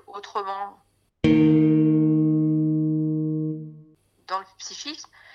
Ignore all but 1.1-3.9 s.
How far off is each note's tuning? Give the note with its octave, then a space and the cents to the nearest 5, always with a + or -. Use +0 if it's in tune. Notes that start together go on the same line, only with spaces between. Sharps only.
D#3 +0 A#3 -45